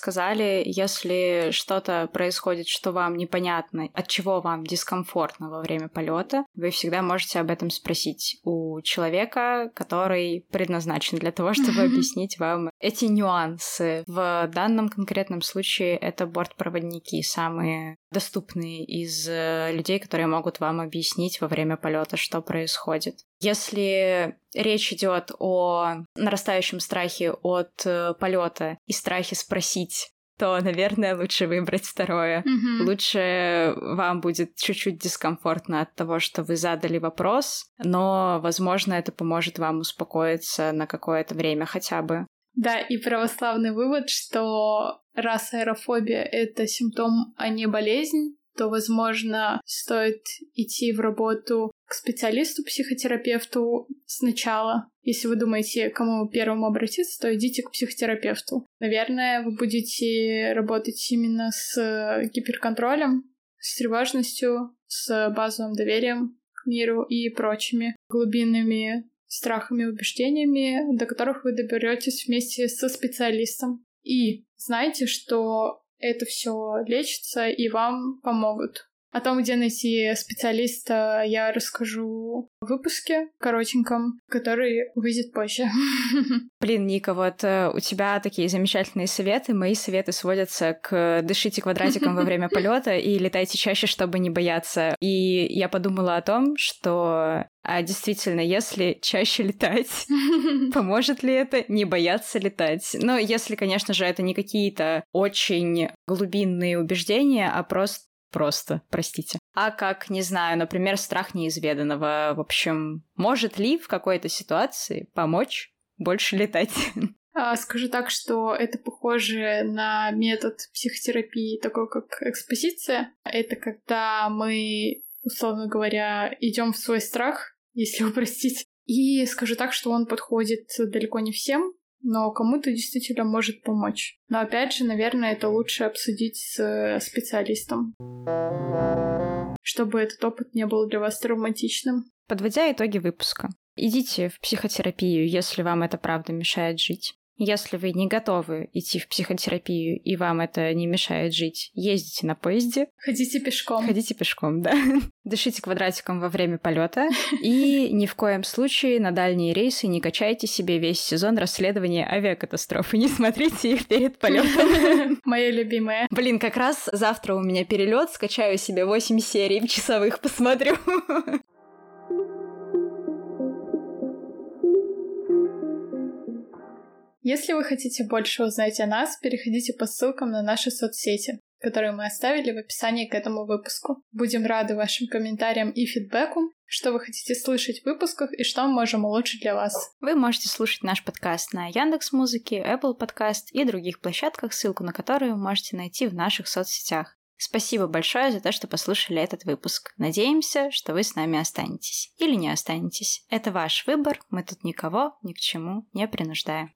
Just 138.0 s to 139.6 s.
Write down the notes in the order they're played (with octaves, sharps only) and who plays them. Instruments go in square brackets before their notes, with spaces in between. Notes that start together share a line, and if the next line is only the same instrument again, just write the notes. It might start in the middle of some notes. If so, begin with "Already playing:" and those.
Already playing: [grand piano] B2
[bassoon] E3
[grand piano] D3 [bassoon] F3
[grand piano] C3
[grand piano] B2 [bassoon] E3
[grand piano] C2 C3
[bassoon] E3
F3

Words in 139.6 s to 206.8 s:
чтобы этот опыт не был для вас травматичным. Подводя итоги выпуска. Идите в психотерапию, если вам это правда мешает жить. Если вы не готовы идти в психотерапию и вам это не мешает жить, ездите на поезде. Ходите пешком. Ходите пешком, да. Дышите квадратиком во время полета. И ни в коем случае на дальние рейсы не качайте себе весь сезон расследования авиакатастрофы. Не смотрите их перед полетом. Моя любимая. Блин, как раз завтра у меня перелет, скачаю себе 8 серий часовых, посмотрю. Если вы хотите больше узнать о нас, переходите по ссылкам на наши соцсети, которые мы оставили в описании к этому выпуску. Будем рады вашим комментариям и фидбэку, что вы хотите слышать в выпусках и что мы можем улучшить для вас. Вы можете слушать наш подкаст на Яндекс Музыке, Apple Podcast и других площадках, ссылку на которые вы можете найти в наших соцсетях. Спасибо большое за то, что послушали этот выпуск. Надеемся, что вы с нами останетесь. Или не останетесь. Это ваш выбор, мы тут никого ни к чему не принуждаем.